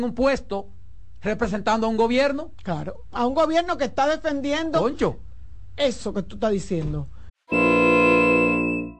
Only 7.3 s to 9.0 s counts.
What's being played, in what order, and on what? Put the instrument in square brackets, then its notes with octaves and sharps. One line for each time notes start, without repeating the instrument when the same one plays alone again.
[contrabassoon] A#1 [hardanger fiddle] E4 F4 [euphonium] B4 [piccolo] E7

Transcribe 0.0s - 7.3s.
un puesto representando a un gobierno. Claro, a un gobierno que está defendiendo. Concho. Eso que tú estás diciendo.